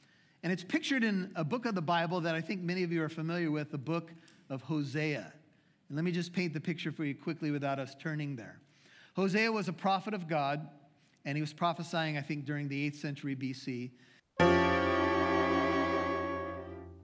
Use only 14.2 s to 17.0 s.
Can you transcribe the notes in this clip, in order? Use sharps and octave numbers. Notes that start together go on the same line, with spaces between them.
F2 F3 C#4 E4 G4 C#5